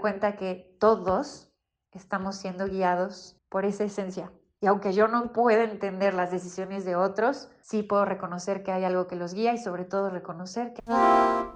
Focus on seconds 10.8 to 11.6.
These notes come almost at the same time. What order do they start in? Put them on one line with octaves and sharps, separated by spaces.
A#3 C4 G4 F4 E4